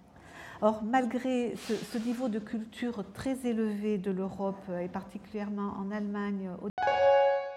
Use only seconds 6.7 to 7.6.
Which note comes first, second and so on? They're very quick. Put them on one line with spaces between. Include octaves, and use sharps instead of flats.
F#5 G#5 C#5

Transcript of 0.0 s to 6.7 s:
Or, malgré ce, niveau de culture très élevé de l'Europe, et particulièrement en Allemagne au